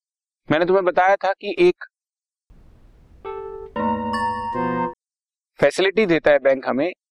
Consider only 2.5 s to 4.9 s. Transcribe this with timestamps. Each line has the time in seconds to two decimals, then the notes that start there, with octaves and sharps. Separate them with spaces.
3.25 G4 A4
3.76 D#2 G#2 A3 A#3 B4 A#5
4.13 C#6 A6
4.54 B2 F3 B3 C5